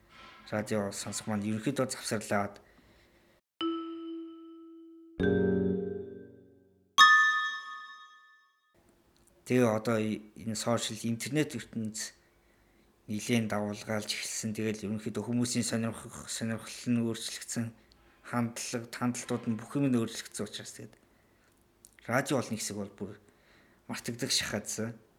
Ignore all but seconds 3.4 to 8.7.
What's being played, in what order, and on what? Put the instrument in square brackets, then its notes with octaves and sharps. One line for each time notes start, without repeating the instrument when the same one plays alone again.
[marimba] E4
[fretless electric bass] F#2 A#2 [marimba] G4 G#4
[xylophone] C#6 D#6 A6